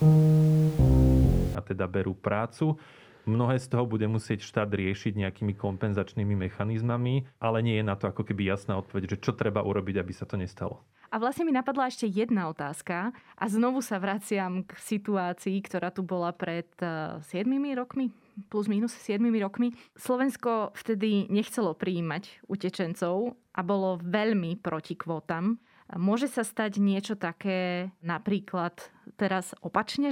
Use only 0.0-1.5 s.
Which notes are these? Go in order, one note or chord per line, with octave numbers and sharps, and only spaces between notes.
D#3
C2
F1